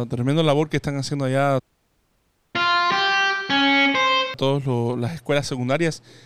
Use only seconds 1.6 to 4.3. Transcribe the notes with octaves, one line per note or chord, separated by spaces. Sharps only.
F4
G4
C#4
C5